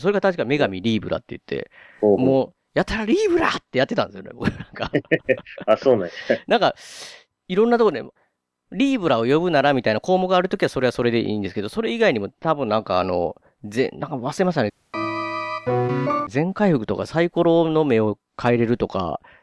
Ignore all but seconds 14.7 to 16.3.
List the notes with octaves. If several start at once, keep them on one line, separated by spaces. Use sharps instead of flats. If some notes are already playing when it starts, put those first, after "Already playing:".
A2 D#5 B5 D6
B2 F#4 B4
C#3 B3
D4 C#5 D6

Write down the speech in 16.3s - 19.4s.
全回復とかサイコロの目を変えれるとか、